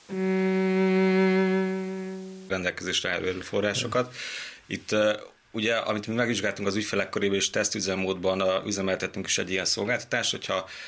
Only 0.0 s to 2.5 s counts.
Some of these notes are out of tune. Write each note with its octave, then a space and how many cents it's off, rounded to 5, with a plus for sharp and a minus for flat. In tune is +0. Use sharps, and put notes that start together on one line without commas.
F#3 +35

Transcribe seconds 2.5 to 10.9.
rendelkezésre elvérő forrásokat. Itt ugye, amit mi megvizsgáltunk az ügyfelek körében, és tesztüzemmódban üzemeltettünk is egy ilyen szolgáltatást, hogyha